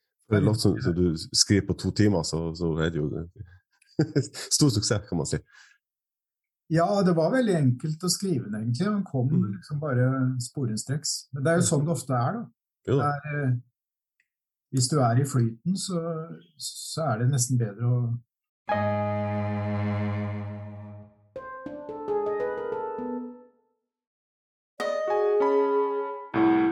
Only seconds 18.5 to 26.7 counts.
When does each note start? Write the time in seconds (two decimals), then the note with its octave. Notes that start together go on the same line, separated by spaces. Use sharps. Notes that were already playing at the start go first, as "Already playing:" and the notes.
18.69 G#2 D#5 G#5
21.36 C5
21.66 D4
21.89 A4
22.08 G#4
22.26 D#5
22.40 B4
22.58 A#4
22.72 A4
22.99 B3
24.80 D5 D#5
25.08 F#4 G#4 G#5
25.40 C#4 A5 B5
26.34 C2 A2 E4 F#5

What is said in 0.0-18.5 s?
Det er låt som, som du skriver på to timer, så, så er det jo stor suksess, kan man si. Ja, det var veldig enkelt å skrive den, egentlig. Den kom Mm. liksom bare sporenstreks. Men det er jo sånn det ofte er, da. Det er, eh, hvis du er i flyten, så, så er det nesten bedre å